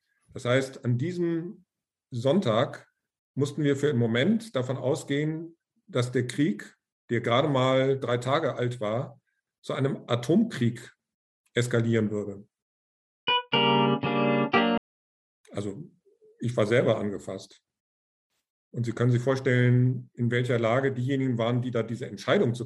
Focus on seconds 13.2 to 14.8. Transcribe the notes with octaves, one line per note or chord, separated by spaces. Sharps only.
B4
C#3 G3 A#3 D4 A#4
C#3 G3 A#3 D4
F#3 A#3 D4 G4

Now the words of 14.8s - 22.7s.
Also ich war selber angefasst. Und Sie können sich vorstellen, in welcher Lage diejenigen waren, die da diese Entscheidung zu